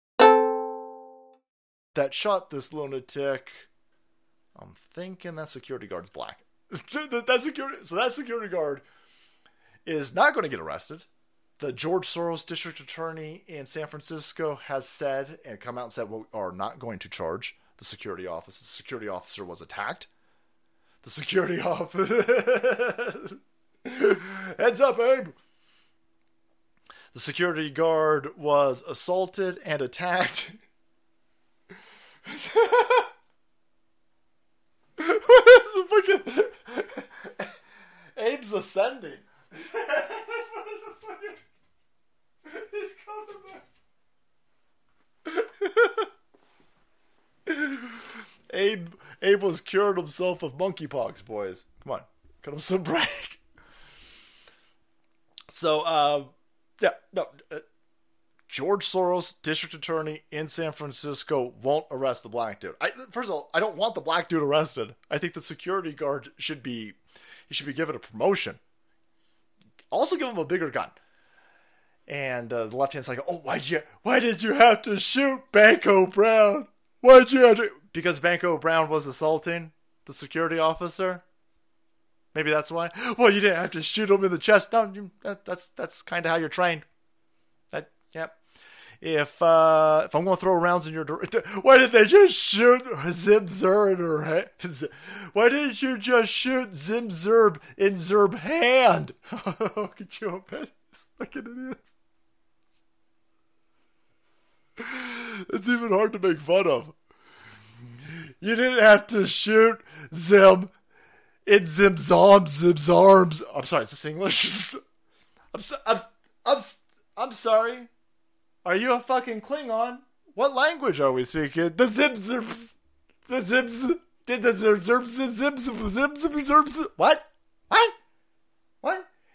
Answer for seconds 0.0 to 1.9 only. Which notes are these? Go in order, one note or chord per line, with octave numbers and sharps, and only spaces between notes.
C4 A4